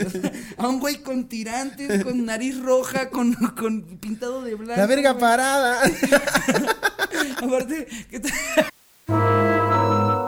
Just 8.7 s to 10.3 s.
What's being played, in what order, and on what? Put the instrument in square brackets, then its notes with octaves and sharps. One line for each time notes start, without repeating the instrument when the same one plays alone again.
[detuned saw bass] G#2 [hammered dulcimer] A#3 F4 [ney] E4
[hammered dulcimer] F#3 B3 A#4 [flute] E6